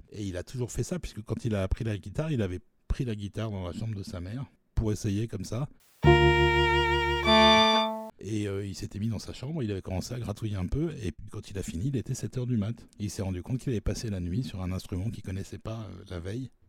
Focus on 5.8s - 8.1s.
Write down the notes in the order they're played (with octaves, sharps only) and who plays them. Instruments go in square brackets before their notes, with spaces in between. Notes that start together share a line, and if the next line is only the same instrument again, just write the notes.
[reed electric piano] D2 F4 [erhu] A#4
[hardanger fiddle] A3 [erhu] D6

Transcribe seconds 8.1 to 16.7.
Et euh, il s'était mis dans sa chambre, il avait commencé à gratouiller un peu. Et puis quand il a fini, il était 7 heures du mat. Il s'est rendu compte qu'il avait passé la nuit sur un instrument qu'il connaissait pas euh, la veille